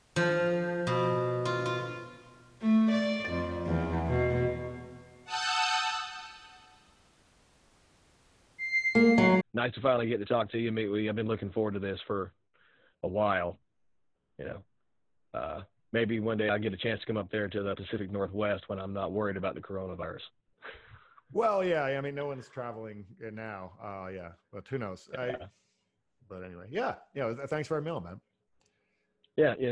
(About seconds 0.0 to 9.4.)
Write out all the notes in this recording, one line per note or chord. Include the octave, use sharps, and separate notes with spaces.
F3
B2
F4
F4
A3
D5
F2
E2
B2
F#5 A5 D#6 E6 F#6 G6
C7
A#3
F#3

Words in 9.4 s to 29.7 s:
nice to finally get to talk to you, meet with you. I've been looking forward to this for a while. You know, uh, maybe one day I get a chance to come up there to the Pacific Northwest when I'm not worried about the coronavirus. Well, yeah. I mean, no one's traveling now. Uh, yeah. But who knows? I, but anyway, yeah. Yeah. Thanks for our meal, man. Yeah, you